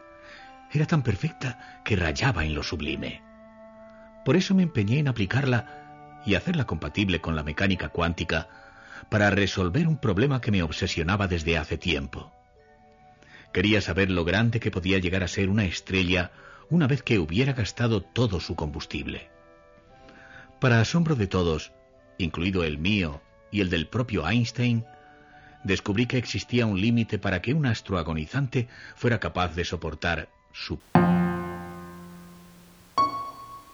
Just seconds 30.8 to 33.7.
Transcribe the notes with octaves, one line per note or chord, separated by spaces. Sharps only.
F2
C#6